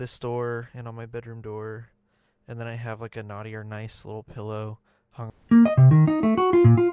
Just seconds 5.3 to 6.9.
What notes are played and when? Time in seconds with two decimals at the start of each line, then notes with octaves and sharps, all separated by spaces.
5.51 A#3
5.65 D#5
5.77 C3
5.91 D#3
6.07 D#4
6.23 A3
6.38 F#4
6.53 F4
6.64 A#2
6.77 F4